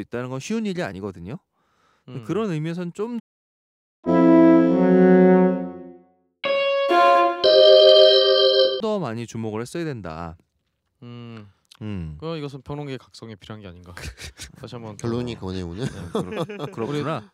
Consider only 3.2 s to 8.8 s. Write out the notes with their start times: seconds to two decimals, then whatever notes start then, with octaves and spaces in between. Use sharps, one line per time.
4.07 F2 E4
4.70 F#3
6.45 C#5
6.90 F4
7.44 G4 C5 D#5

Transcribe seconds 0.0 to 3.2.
있다는 건 쉬운 일이 아니거든요. 음. 그런 의미에서는 좀